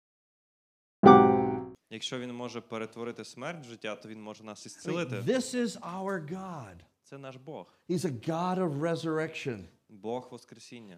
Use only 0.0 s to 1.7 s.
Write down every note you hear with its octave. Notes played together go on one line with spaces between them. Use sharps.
B1 G#2 C4 G4 F#5 D6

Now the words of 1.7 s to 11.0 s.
Якщо він може перетворити смерть в життя, то він може нас I mean, ісцілити. this is our God. Це наш Бог, He's a God of resurrection. Бог Воскресіння.